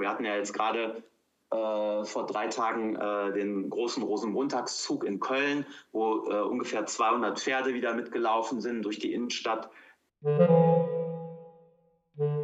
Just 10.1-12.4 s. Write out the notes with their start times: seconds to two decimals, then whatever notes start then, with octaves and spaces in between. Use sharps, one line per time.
10.25 D3
10.39 F3
10.48 E3
12.17 D3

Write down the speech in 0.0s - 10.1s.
Wir hatten ja jetzt gerade äh, vor drei Tagen äh, den großen Rosenmontagszug in Köln, wo äh, ungefähr 200 Pferde wieder mitgelaufen sind durch die Innenstadt.